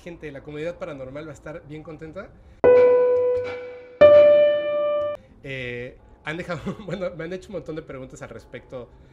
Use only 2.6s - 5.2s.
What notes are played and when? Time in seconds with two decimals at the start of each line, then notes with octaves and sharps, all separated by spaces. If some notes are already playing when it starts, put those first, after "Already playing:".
2.64 B4
4.01 D5